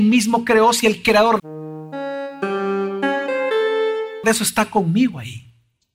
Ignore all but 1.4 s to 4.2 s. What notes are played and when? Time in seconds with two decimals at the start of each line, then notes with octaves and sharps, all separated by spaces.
1.43 D#3
1.92 C#4
2.43 G3
3.03 C#4
3.28 C5
3.51 A4